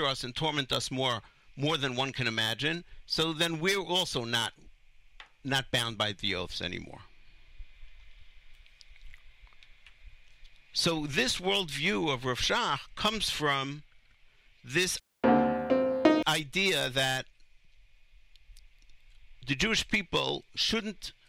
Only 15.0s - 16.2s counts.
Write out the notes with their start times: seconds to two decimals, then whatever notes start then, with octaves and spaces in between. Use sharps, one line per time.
15.24 D#2 D3 C4
15.70 C4
16.05 D#4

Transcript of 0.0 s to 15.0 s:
us and torment us more more than one can imagine, so then we're also not not bound by the oaths anymore. So this worldview of Rav Shach comes from this